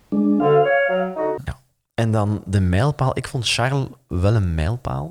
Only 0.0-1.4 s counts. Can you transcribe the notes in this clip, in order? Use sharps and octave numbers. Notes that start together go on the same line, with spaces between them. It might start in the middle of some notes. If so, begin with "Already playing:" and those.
G#3 D4
D2 D3 F5
C#5
F#3
D3 D#4 F#4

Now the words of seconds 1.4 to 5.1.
Ja. En dan de mijlpaal. Ik vond Charles wel een mijlpaal.